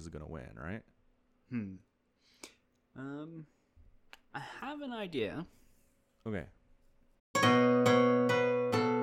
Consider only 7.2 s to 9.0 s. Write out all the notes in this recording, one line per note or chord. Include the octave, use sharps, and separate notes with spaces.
C#5
B2 D#5
B2 C#5
B2 B4
B2 A4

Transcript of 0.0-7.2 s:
is gonna win, right? Hmm. Um, I have an idea, Okay.